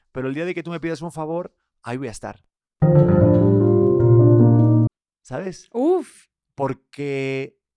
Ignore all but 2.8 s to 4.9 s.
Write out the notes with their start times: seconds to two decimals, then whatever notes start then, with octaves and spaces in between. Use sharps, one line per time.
2.82 D#3 F3
2.95 D3
3.02 F3
3.08 G2
3.21 A2 D4
3.40 G3
3.60 F4
3.81 C3
3.99 A#2 F4
4.19 D4
4.39 A#3
4.58 D#4